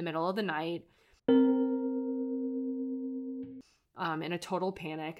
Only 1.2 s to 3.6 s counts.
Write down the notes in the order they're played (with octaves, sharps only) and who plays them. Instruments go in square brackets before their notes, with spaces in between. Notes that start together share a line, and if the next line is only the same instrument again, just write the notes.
[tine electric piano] C4 A#4